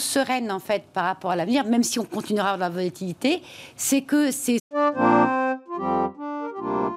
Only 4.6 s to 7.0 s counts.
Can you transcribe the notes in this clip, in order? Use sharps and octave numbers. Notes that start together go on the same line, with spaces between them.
D4 D5
A#2 F3 A#3 C4 D4 C5
F4
F2 F3 G3 C4 G4
D4
A#4
G4
D2 C3 G3 A#3 D4 F4